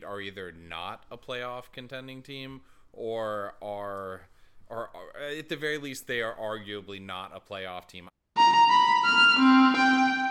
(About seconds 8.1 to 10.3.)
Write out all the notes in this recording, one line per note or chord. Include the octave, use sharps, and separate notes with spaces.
A#5
B5
F6
C4
G5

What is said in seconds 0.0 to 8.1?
are either not a playoff contending team or are. Or, or at the very least, they are arguably not a playoff team.